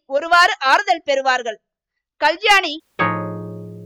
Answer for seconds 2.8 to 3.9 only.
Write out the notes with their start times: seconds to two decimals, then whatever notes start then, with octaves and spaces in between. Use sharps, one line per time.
2.99 A2 F3 D#4 G#4 C#5 D#5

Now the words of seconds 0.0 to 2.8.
ஒருவாறு ஆறுதல் பெறுவார்கள். கல்யாணி